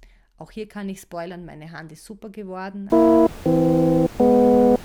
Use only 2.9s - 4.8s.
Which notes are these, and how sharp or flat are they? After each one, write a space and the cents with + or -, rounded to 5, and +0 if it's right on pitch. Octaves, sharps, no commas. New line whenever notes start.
A#3 -5 E4 +0
E3 -10 C4 -30
G#3 +0 B3 +0